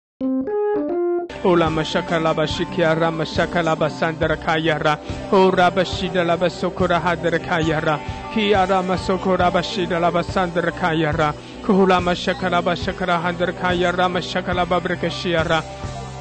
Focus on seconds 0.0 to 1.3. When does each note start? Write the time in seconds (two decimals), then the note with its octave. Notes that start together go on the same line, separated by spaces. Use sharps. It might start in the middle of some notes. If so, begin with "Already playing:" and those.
0.21 C4
0.47 G#4
0.76 D4
0.89 F4